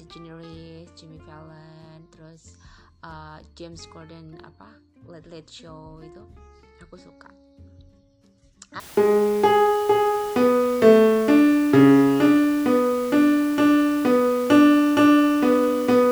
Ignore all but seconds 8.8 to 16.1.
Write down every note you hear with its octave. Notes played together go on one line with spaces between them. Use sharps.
G#3
G#4
G#4
B3
A3
D4
C#3
D4
B3
D4
D4
B3
D4
D4
B3
B3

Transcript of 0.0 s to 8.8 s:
DeGeneres, Jimmy Fallon, terus uh, James Corden apa Late Late Show itu aku suka. Oke